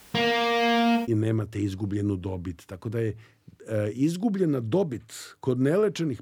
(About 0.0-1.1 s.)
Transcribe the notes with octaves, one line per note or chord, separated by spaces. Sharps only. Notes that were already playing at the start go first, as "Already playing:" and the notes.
A#3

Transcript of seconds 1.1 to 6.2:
nemate izgubljenu dobit, tako da je izgubljena dobit kod nelečenih